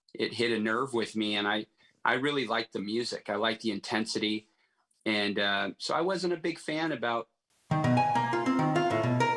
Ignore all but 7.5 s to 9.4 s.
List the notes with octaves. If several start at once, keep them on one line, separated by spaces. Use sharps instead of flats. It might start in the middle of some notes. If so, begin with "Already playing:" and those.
D#3
B2
G#5
A#3
F4
C4
D#3
F4
A2
B2
A#4